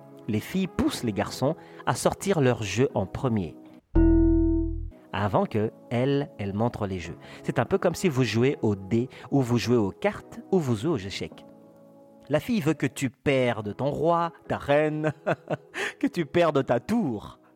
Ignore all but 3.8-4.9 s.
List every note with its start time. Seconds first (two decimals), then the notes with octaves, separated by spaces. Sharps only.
3.96 E1 E4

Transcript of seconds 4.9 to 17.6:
avant que elles, elles montrent les jeux. C'est un peu comme si vous jouez au dé, ou vous jouez aux cartes, ou vous jouez aux échecs. La fille veut que tu perdes ton roi, ta reine, que tu perdes ta tour.